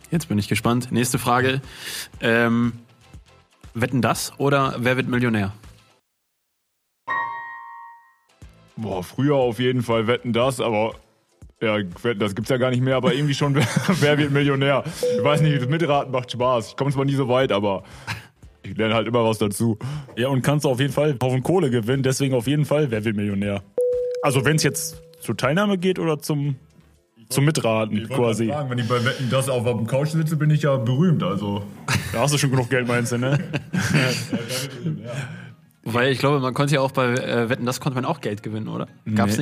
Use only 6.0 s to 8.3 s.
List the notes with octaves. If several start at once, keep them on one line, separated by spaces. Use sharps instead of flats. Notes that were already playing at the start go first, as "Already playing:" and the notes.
A#5 C6 C#6 A#6